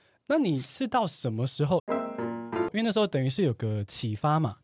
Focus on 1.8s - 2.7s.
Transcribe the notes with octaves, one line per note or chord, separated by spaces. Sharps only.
G#3 A#3 C4 E5
A#2
A2 F4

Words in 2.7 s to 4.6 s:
因为那时候等于是有个启发嘛。